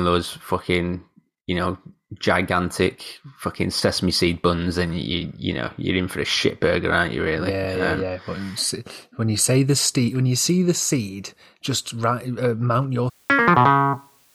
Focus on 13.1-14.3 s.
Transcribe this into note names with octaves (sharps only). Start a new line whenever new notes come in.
C#4
A#3
F3
B2
C#3